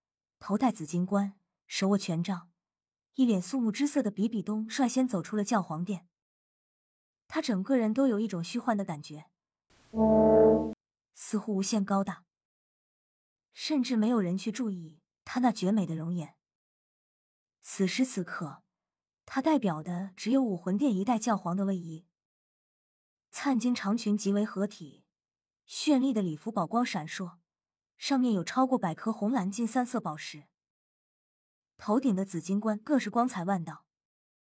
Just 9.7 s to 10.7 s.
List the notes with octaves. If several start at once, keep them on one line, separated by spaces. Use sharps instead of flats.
D#2 A3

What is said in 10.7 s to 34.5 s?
似乎无限高大，甚至没有人去注意他那绝美的容颜。此时此刻，他代表的只有武魂殿一代教皇的威仪。灿金长裙极为合体，绚丽的礼服宝光闪烁，上面有超过百颗红、蓝、金三色宝石。头顶的紫金冠更是光彩万道。